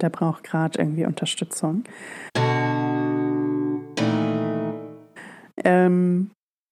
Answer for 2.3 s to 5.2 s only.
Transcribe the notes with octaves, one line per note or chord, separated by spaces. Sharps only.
B2 D3 F#4
A#2 D#3 E3 A3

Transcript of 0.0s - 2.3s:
der braucht gerade irgendwie Unterstützung.